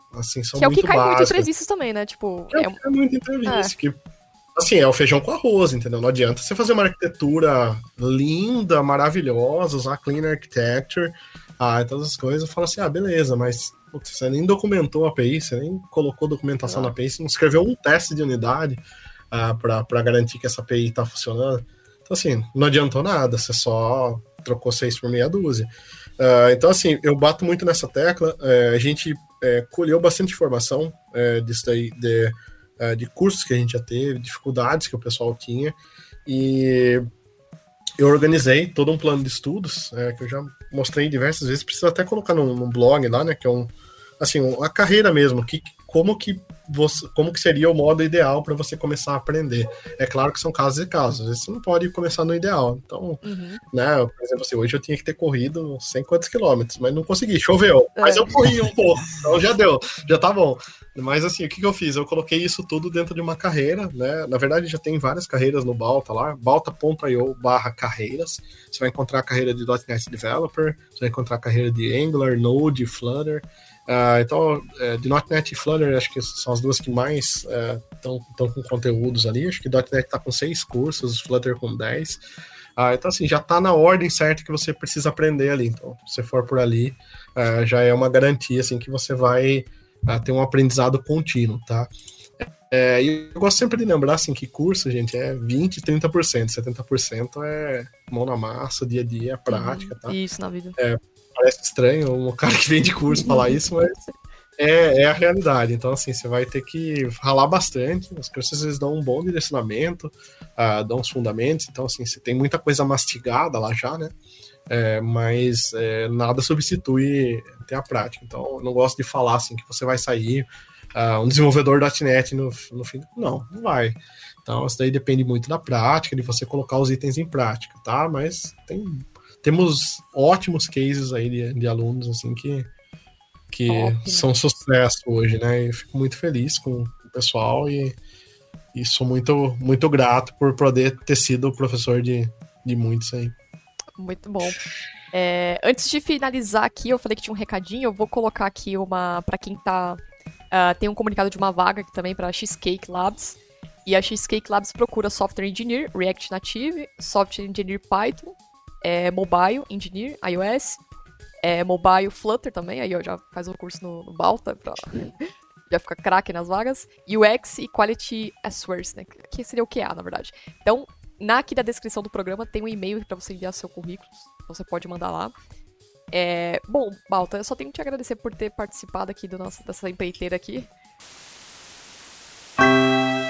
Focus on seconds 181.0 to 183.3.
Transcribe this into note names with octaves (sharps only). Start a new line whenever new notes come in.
C3 G4 E5 G5 C#6 G6 B6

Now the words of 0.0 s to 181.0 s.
assim, são que é o que cai básicas. muito entrevistas também, né? Tipo, é, é... é muito entrevista, é. que assim, é o feijão com arroz, entendeu? Não adianta você fazer uma arquitetura linda, maravilhosa, usar clean architecture, ah, todas as coisas, fala assim, ah, beleza, mas putz, você nem documentou a API, você nem colocou documentação na API, você não escreveu um teste de unidade ah, para garantir que essa API está funcionando. Então, assim, não adiantou nada, você só trocou seis por meia dúzia. Uh, então, assim, eu bato muito nessa tecla. Uh, a gente uh, colheu bastante informação uh, disso daí, de, de cursos que a gente já teve, dificuldades que o pessoal tinha, e eu organizei todo um plano de estudos, que eu já mostrei diversas vezes, preciso até colocar no, no blog lá, né, que é um, assim, a carreira mesmo, que, como que você, como que seria o modo ideal para você começar a aprender. É claro que são casos e casos, você não pode começar no ideal. Então, uhum. né, por exemplo, assim, hoje eu tinha que ter corrido 100 quantos quilômetros, mas não consegui, choveu. É. Mas eu corri um pouco, então já deu, já tá bom. Mas assim, o que, que eu fiz? Eu coloquei isso tudo dentro de uma carreira, né? Na verdade, já tem várias carreiras no Balta lá, balta.io barra carreiras. Você vai encontrar a carreira de .NET Developer, você vai encontrar a carreira de Angular, Node, Flutter, Uh, então, uh, de .NET e Flutter, acho que são as duas que mais estão uh, com conteúdos ali. Acho que .NET está com seis cursos, Flutter com 10. Uh, então, assim, já está na ordem certa que você precisa aprender ali. Então, se você for por ali, uh, já é uma garantia, assim, que você vai ter um aprendizado contínuo, tá? É, e eu gosto sempre de lembrar, assim, que curso, gente, é 20%, 30%. 70% é mão na massa, dia a dia, prática, tá? Isso, na vida. É, parece estranho um cara que vem de curso falar isso, mas é, é a realidade. Então, assim, você vai ter que ralar bastante. Os cursos eles dão um bom direcionamento, uh, dão os fundamentos. Então, assim, você tem muita coisa mastigada lá já, né? É, mas é, nada substitui até a prática. Então, eu não gosto de falar assim que você vai sair uh, um desenvolvedor .NET no, no fim. Não, não vai. Então, isso daí depende muito da prática, de você colocar os itens em prática, tá? Mas tem temos ótimos cases aí de, de alunos assim que, que são sucesso hoje, né? Eu fico muito feliz com o pessoal e, e sou muito, muito grato por poder ter sido professor de, de muitos aí. Muito bom. É, antes de finalizar aqui, eu falei que tinha um recadinho, eu vou colocar aqui uma para quem tá uh, tem um comunicado de uma vaga aqui também para Cheesecake Labs. E a Cheesecake Labs procura Software Engineer, React Native, Software Engineer Python, é, Mobile Engineer, iOS, é, Mobile Flutter também, aí ó, já faz o um curso no, no Balta pra já ficar craque nas vagas, UX e Quality Assurance, né, que seria o QA, na verdade. Então, na aqui da descrição do programa tem um e-mail para você enviar seu currículo, você pode mandar lá. É, bom, Balta, eu só tenho que te agradecer por ter participado aqui do nosso, dessa empreiteira aqui.